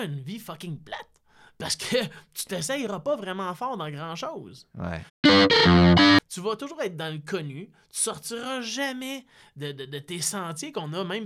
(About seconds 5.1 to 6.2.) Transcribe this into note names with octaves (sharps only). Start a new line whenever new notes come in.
D4 B4
A4 A#4
F2
D4 B5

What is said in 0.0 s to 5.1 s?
une vie fucking plate. Parce que tu t'essayeras pas vraiment fort dans grand-chose. Ouais.